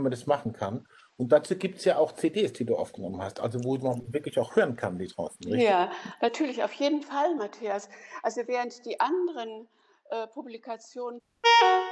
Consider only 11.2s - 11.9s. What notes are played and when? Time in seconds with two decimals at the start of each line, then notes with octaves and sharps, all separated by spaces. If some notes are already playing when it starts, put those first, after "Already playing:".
11.45 A#4
11.62 F#4